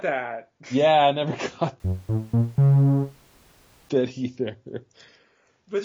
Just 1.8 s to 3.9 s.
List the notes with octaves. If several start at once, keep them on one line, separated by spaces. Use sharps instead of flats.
F#2
A2
A#2
C#3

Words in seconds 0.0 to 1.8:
that. Yeah, I never got